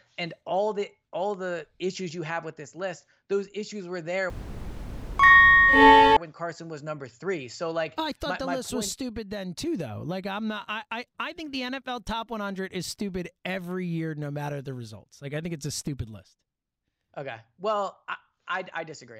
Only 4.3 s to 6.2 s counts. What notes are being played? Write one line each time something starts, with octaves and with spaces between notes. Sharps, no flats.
C#6 A#6
C#4 A4